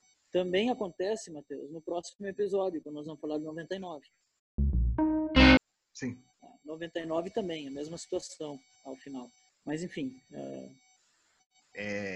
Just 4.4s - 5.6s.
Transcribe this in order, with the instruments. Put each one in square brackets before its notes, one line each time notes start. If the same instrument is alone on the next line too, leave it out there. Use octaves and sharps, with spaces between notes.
[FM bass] C#2
A#1
D#4
[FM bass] C2 [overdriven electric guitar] C4 D#4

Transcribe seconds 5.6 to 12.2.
Sim. 99 também, a mesma situação ao final. Mas, enfim, é... É...